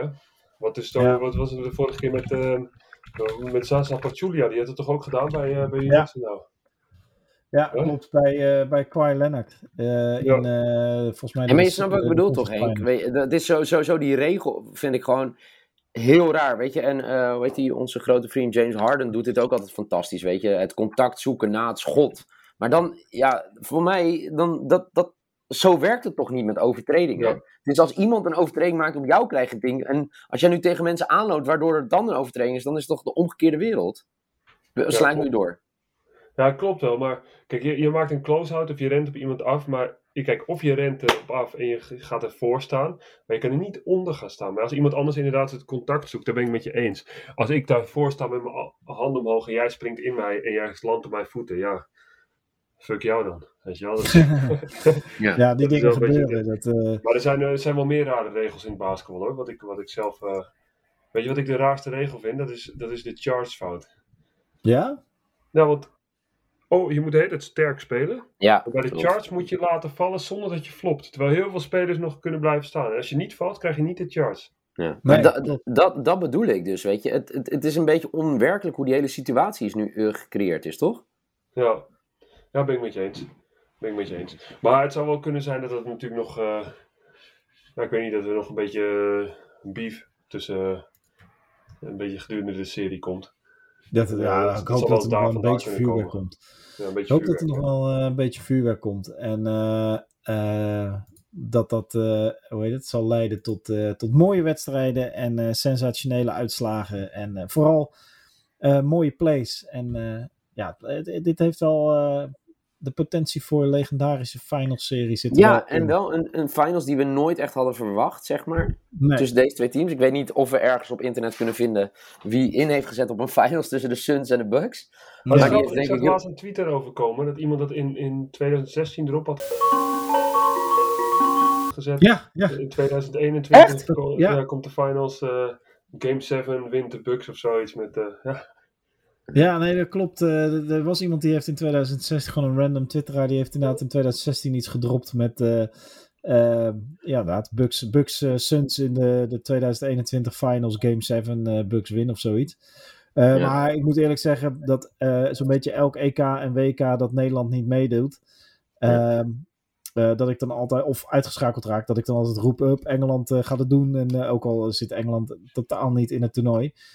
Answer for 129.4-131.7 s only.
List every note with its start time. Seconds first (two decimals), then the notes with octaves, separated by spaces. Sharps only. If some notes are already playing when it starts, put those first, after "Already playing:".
Already playing: C#5
129.51 A#4
129.61 C#6
129.72 C#4 C6
129.93 C#4
130.09 A5
130.14 C#5 A#5
130.34 A#4 C#6
130.42 C6
130.56 F4
130.71 C#6
130.78 A#4
130.99 F4
131.12 C#6
131.20 C#4 C6
131.37 C#4 C#6